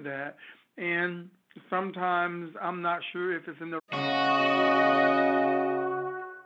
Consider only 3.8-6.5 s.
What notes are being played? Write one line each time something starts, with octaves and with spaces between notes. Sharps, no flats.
C#3 F#4 D#5